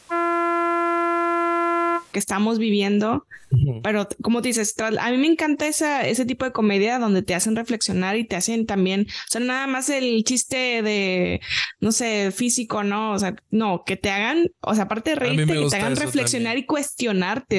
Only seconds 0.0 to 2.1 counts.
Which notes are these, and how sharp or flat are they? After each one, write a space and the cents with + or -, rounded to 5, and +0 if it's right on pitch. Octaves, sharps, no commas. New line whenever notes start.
F4 -40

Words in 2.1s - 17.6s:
que estamos viviendo, pero como dices, a mí me encanta esa, ese tipo de comedia donde te hacen reflexionar y te hacen también, o sea, nada más el chiste de, no sé, físico, ¿no? O sea, no, que te hagan, o sea, aparte de reírte, que te hagan reflexionar y cuestionarte,